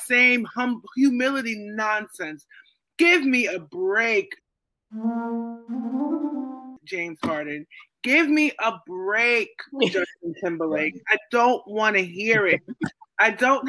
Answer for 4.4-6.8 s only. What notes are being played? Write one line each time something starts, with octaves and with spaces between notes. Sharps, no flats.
A3
A#3
A#3
C4
A#3
C4
D4
E4
D4
C4